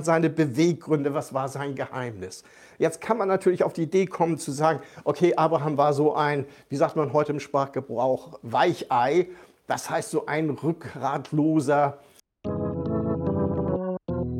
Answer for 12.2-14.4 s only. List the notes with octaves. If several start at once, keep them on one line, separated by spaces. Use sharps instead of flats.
F2 G#2 C#3 E3 G#3
A2 A3
G2 G3
G3
F#3
E2 B2 F3